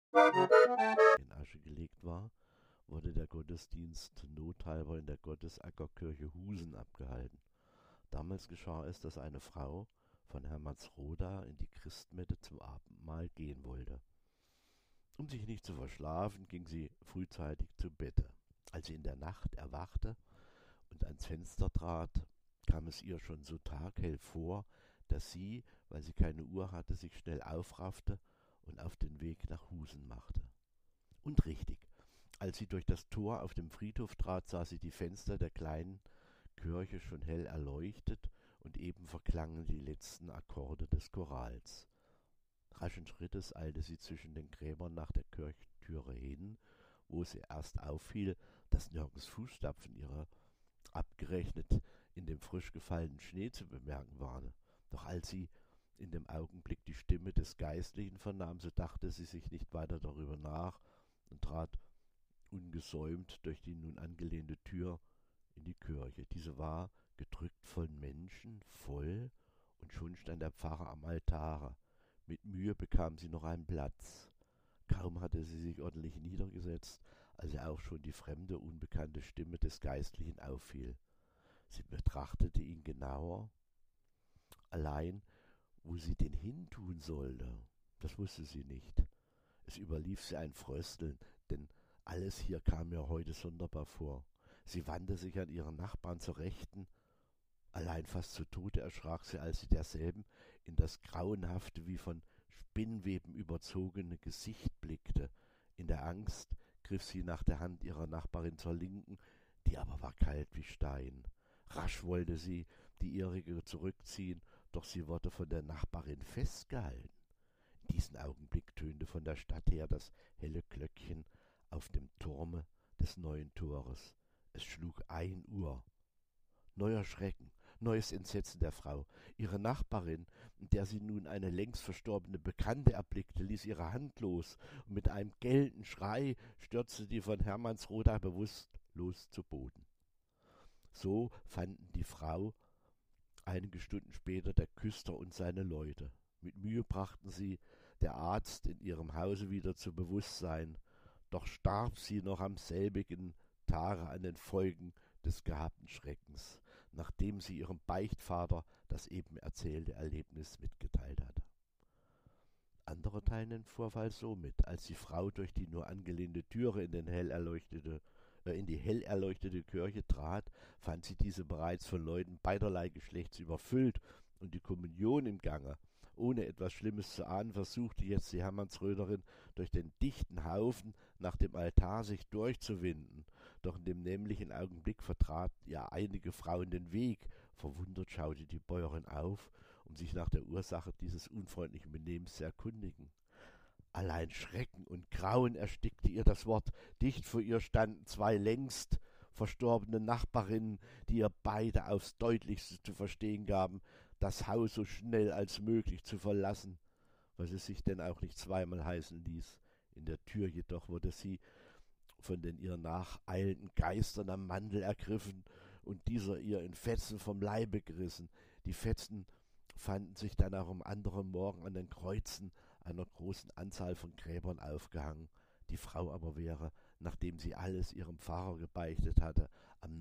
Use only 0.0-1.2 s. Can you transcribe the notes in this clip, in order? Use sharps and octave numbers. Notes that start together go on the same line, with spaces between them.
D#4 B4 F5 D6
C#3 F#3 A#5
A4 B4 D#5 F6
B3
A3 G5 A5
A4 C#5 D#5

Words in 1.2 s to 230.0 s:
in Asche gelegt war, wurde der Gottesdienst nothalber in der Gottesackerkirche Husen abgehalten. Damals geschah es, dass eine Frau von Hermannsroda in die Christmette zum Abendmahl gehen wollte. Um sich nicht zu verschlafen, ging sie frühzeitig zu Bette. Als sie in der Nacht erwachte und ans Fenster trat, kam es ihr schon so taghell vor, dass sie, weil sie keine Uhr hatte, sich schnell aufraffte und auf den Weg nach Husen machte. Und richtig, als sie durch das Tor auf dem Friedhof trat, sah sie die Fenster der kleinen Kirche schon hell erleuchtet und eben verklangen die letzten Akkorde des Chorals. Raschen Schrittes eilte sie zwischen den Gräbern nach der Kirchtüre hin, wo sie erst auffiel, dass nirgends Fußstapfen ihrer abgerechnet in dem frisch gefallenen Schnee zu bemerken waren. Doch als sie in dem Augenblick die Stimme des Geistlichen vernahm, so dachte sie sich nicht weiter darüber nach und trat ungesäumt durch die nun angelehnte Tür in die Kirche. Diese war gedrückt von Menschen, voll, und schon stand der Pfarrer am Altare. Mit Mühe bekam sie noch einen Platz. Kaum hatte sie sich ordentlich niedergesetzt, als ihr auch schon die fremde, unbekannte Stimme des Geistlichen auffiel. Sie betrachtete ihn genauer. Allein, wo sie den hintun sollte, das wusste sie nicht. Es überlief sie ein Frösteln, denn alles hier kam mir heute sonderbar vor. Sie wandte sich an ihren Nachbarn zur Rechten, Allein fast zu Tode erschrak sie, als sie derselben in das grauenhafte, wie von Spinnweben überzogene Gesicht blickte. In der Angst griff sie nach der Hand ihrer Nachbarin zur Linken, die aber war kalt wie Stein. Rasch wollte sie die ihrige zurückziehen, doch sie wurde von der Nachbarin festgehalten. In diesem Augenblick tönte von der Stadt her das helle Glöckchen auf dem Turme des neuen Tores. Es schlug ein Uhr. Neuer Schrecken, neues Entsetzen der Frau. Ihre Nachbarin, in der sie nun eine längst verstorbene Bekannte erblickte, ließ ihre Hand los, und mit einem gellenden Schrei stürzte die von Hermannsroda bewusstlos zu Boden. So fanden die Frau einige Stunden später der Küster und seine Leute. Mit Mühe brachten sie der Arzt in ihrem Hause wieder zu Bewusstsein, doch starb sie noch am selbigen Tage an den Folgen des gehabten Schreckens, nachdem sie ihrem Beichtvater das eben erzählte Erlebnis mitgeteilt hatte. Andere teilen den Vorfall so mit, als die Frau durch die nur angelehnte Türe in, den hell erleuchtete, äh, in die hell erleuchtete Kirche trat, fand sie diese bereits von Leuten beiderlei Geschlechts überfüllt und die Kommunion im Gange. Ohne etwas Schlimmes zu ahnen, versuchte jetzt die Hermannsröderin durch den dichten Haufen nach dem Altar sich durchzuwinden. Doch in dem nämlichen Augenblick vertrat ihr einige Frauen den Weg. Verwundert schaute die Bäuerin auf, um sich nach der Ursache dieses unfreundlichen Benehmens zu erkundigen. Allein Schrecken und Grauen erstickte ihr das Wort. Dicht vor ihr standen zwei längst verstorbene Nachbarinnen, die ihr beide aufs deutlichste zu verstehen gaben, das Haus so schnell als möglich zu verlassen, was es sich denn auch nicht zweimal heißen ließ. In der Tür jedoch wurde sie von den ihr nacheilenden Geistern am Mandel ergriffen und dieser ihr in Fetzen vom Leibe gerissen. Die Fetzen fanden sich dann auch am anderen Morgen an den Kreuzen einer großen Anzahl von Gräbern aufgehangen. Die Frau aber wäre, nachdem sie alles ihrem Pfarrer gebeichtet hatte, am